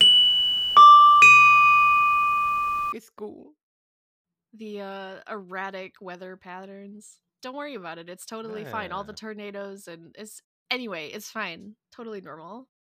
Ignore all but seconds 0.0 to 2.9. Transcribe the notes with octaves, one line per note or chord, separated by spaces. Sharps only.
F#7
D6
D#7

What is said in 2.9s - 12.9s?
is cool. the uh, erratic weather patterns. Don't worry about it. It's totally fine. All the tornadoes and it's anyway, it's fine. Totally normal.